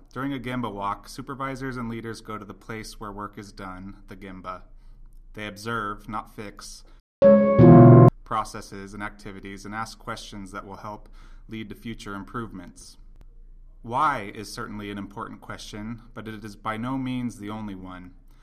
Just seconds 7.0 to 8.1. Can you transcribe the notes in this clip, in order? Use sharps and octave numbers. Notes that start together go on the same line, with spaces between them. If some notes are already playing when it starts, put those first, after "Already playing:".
G#3 C#5
B2 E3 E4 F4
D3